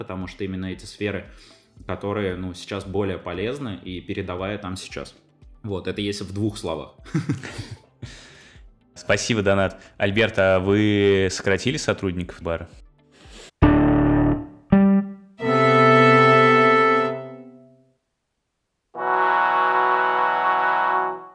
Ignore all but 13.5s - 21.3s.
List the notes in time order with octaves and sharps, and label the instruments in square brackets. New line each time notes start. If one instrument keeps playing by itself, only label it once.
[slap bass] D1 D4
G3
[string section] C3 B3 E5 [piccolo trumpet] A4
[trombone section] B2 E3 F#3 F#4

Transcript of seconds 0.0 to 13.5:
потому что именно эти сферы, которые, ну, сейчас более полезны и передавая там сейчас. Вот, это если в двух словах. Спасибо, Донат. Альберт, а вы сократили сотрудников бара?